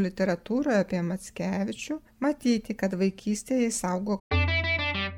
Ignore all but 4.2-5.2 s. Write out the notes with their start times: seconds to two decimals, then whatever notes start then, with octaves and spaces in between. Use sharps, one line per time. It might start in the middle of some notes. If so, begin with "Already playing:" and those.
4.31 F2 D4
4.48 E4
4.64 E4
4.79 D4
4.95 G3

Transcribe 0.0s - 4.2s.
literatūroje apie Matskevičių matyti, kad vaikystėje jis augo